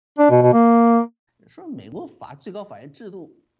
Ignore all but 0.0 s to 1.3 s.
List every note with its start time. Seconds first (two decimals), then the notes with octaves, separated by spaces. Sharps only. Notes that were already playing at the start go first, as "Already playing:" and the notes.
0.18 D4
0.30 B2
0.42 B2
0.53 A#3